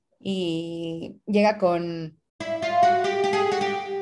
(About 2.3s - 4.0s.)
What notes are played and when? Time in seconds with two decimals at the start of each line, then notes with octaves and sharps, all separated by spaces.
2.40 E4
2.62 F4
2.83 F#4
3.04 G4
3.24 G4
3.33 G#4
3.52 F#4
3.61 G4